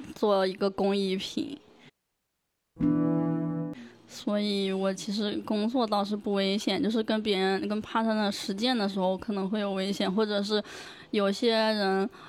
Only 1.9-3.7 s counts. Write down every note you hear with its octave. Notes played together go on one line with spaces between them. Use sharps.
E3 B3 D4